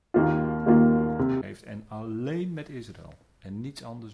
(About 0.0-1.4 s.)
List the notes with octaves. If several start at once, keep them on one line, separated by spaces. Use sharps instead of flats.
D#2 D#3 A#3 F4
D#2 D#3 A#3 F4
C3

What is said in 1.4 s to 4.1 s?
heeft en alleen met Israël. En niets anders